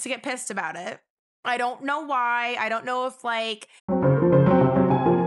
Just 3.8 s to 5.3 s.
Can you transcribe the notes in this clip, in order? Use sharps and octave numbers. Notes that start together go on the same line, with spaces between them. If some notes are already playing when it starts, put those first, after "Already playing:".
F#3 C4
C#3 C5
F3 A#3
C#3 C5
F#3 C4
C3
F#3 C4
C3 G#5
F3 A#3